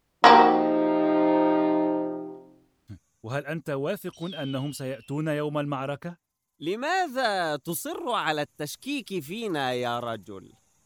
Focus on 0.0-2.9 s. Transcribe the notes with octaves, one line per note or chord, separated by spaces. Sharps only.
C3 F3 A#3 D#4 F#4 G4